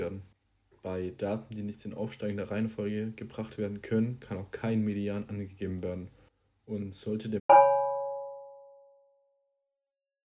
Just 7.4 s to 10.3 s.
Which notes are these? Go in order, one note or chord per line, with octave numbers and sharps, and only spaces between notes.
C#5 G#5 B5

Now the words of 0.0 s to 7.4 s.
werden. Bei Daten, die nicht in aufsteigender Reihenfolge gebracht werden können, kann auch kein Median angegeben werden. Und sollte der